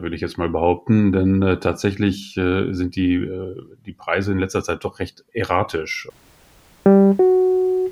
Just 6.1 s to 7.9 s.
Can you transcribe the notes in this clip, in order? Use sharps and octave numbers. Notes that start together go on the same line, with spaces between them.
G3
F#4